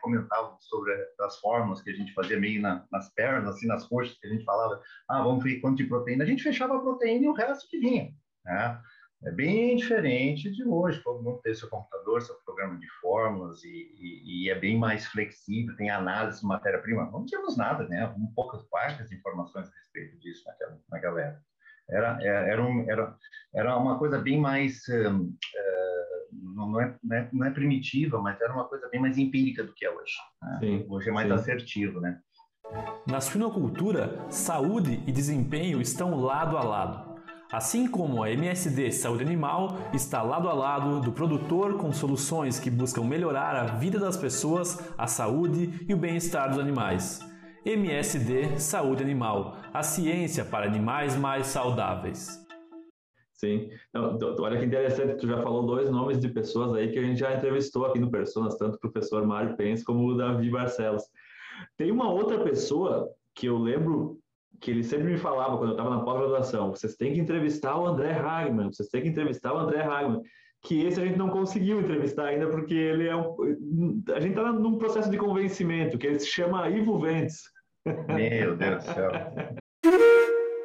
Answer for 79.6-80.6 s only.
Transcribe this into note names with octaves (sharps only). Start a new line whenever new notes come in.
E4
F#4
A#4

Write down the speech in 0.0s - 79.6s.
Comentávamos sobre as fórmulas que a gente fazia meio na, nas pernas, assim, nas coxas, que a gente falava, ah, vamos ver quanto de proteína. A gente fechava a proteína e o resto que vinha, né? É bem diferente de hoje, todo mundo tem seu computador, seu programa de fórmulas e, e, e é bem mais flexível, tem análise de matéria-prima. Não tínhamos nada, né? Um poucas poucas informações a respeito disso naquela, naquela época. Era, é, era, um, era, era uma coisa bem mais, um, uh, não, é, não, é, não é primitiva, mas era uma coisa bem mais empírica do que é hoje. Né? Sim, hoje é mais sim. assertivo, né? Na suinocultura, saúde e desempenho estão lado a lado. Assim como a MSD Saúde Animal está lado a lado do produtor com soluções que buscam melhorar a vida das pessoas, a saúde e o bem-estar dos animais. MSD Saúde Animal, a ciência para animais mais saudáveis. Sim, então, olha que interessante, tu já falou dois nomes de pessoas aí que a gente já entrevistou aqui no Personas, tanto o professor Mário Pence como o Davi Barcelos. Tem uma outra pessoa que eu lembro que ele sempre me falava quando eu estava na pós-graduação, vocês têm que entrevistar o André Hagman, vocês têm que entrevistar o André Hagman. que esse a gente não conseguiu entrevistar ainda, porque ele é um. A gente está num processo de convencimento, que ele se chama Ivo Ventes. Meu Deus do céu.